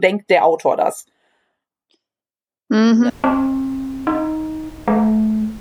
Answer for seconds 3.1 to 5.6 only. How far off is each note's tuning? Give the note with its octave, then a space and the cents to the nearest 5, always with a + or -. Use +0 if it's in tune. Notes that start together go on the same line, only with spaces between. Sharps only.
C4 +35
D#4 +10
A3 -25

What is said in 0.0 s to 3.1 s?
denkt der Autor das. Mhm.